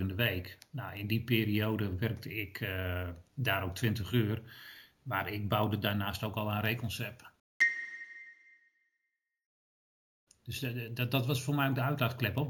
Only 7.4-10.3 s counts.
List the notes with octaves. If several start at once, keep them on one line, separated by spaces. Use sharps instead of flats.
A#6 C7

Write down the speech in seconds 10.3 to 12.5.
Dus eh, dat, dat was voor mij ook de uitlaatklep op,